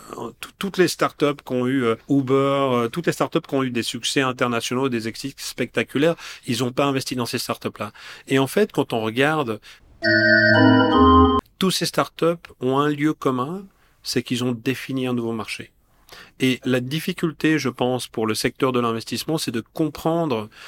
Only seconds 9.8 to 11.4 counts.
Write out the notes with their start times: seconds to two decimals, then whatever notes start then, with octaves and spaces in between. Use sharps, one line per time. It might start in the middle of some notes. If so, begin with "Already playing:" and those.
10.04 A2 A3 D#5 F#6 G6 A6
10.55 C4 D#4 A#4 B4 B5
10.92 E2 C4 G#4 C6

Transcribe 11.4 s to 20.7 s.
tous ces startups ont un lieu commun, c'est qu'ils ont défini un nouveau marché. Et la difficulté, je pense, pour le secteur de l'investissement, c'est de comprendre